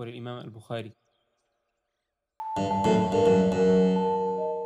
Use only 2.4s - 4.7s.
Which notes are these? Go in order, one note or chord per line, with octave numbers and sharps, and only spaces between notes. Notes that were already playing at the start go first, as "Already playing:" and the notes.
Already playing: A5
G2
A5
F#2 A2
G2 A#4
F#2
F#2 A#4
A5
D#5